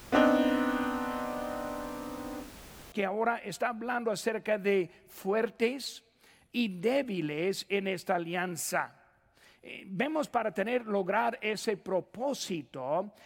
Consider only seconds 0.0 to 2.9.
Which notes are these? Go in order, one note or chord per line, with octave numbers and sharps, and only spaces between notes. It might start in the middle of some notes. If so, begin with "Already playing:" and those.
B3 C4 D4 D#4